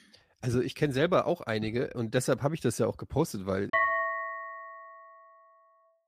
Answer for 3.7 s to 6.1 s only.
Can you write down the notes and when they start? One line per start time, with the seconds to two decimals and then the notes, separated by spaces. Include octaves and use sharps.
3.73 E5 C#6 A#6 B6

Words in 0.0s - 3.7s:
Also ich kenne selber auch einige und deshalb habe ich das ja auch gepostet, weil